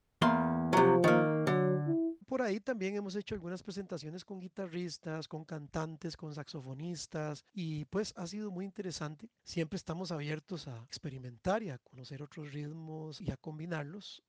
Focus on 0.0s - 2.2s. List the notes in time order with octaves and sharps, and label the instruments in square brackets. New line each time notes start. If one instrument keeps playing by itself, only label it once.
[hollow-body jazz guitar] E2 A#3 C6
[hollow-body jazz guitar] C3 F#3 [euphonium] F3
[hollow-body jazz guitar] D#3 A#3
[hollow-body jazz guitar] D3 [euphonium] F#3
[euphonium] E4